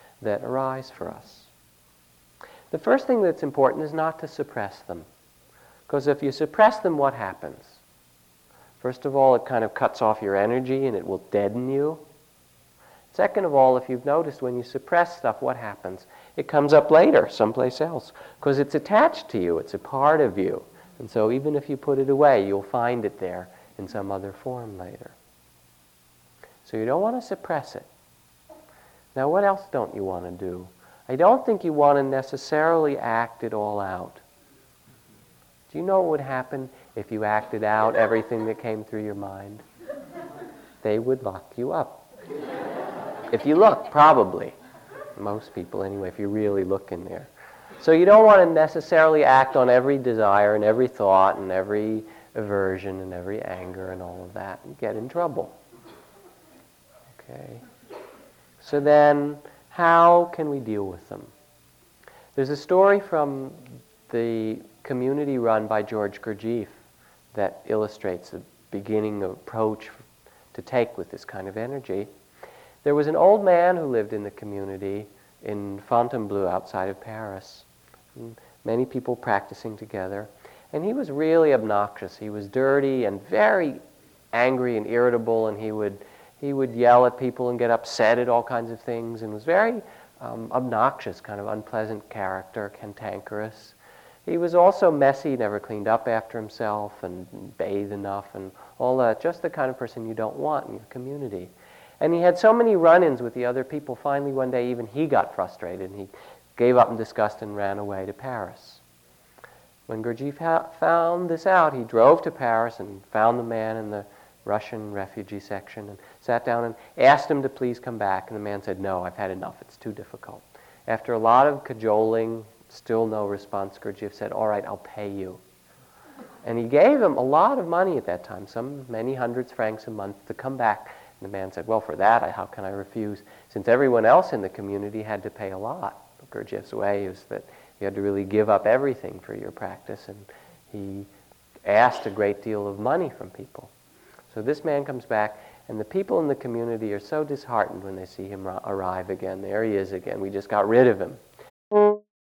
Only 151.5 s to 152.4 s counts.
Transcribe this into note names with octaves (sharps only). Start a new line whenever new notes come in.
G#3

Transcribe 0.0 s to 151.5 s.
that arise for us. The first thing that's important is not to suppress them. Because if you suppress them, what happens? First of all, it kind of cuts off your energy and it will deaden you. Second of all, if you've noticed when you suppress stuff, what happens? It comes up later, someplace else, because it's attached to you, it's a part of you. And so even if you put it away, you'll find it there in some other form later. So you don't want to suppress it. Now, what else don't you want to do? I don't think you want to necessarily act it all out. Do you know what would happen if you acted out everything that came through your mind? They would lock you up. If you look, probably. Most people, anyway, if you really look in there. So you don't want to necessarily act on every desire and every thought and every aversion and every anger and all of that and get in trouble. Okay? So then, how can we deal with them? There's a story from the community run by George Gurdjieff that illustrates the beginning approach to take with this kind of energy. There was an old man who lived in the community in Fontainebleau outside of Paris. Many people practicing together. And he was really obnoxious. He was dirty and very angry and irritable, and he would he would yell at people and get upset at all kinds of things and was very um, obnoxious, kind of unpleasant character, cantankerous. He was also messy, never cleaned up after himself and bathed enough and all that. Just the kind of person you don't want in your community. And he had so many run ins with the other people, finally, one day, even he got frustrated and he gave up in disgust and ran away to Paris. When Gurdjieff found this out, he drove to Paris and found the man in the Russian refugee section and sat down and asked him to please come back. And the man said, No, I've had enough. It's too difficult. After a lot of cajoling, still no response, Gurdjieff said, All right, I'll pay you. And he gave him a lot of money at that time, some many hundreds francs a month, to come back. And the man said, Well, for that, how can I refuse? Since everyone else in the community had to pay a lot. Gurdjieff's way is that you had to really give up everything for your practice, and he asked a great deal of money from people. So this man comes back, and the people in the community are so disheartened when they see him arrive again. There he is again. We just got rid of him.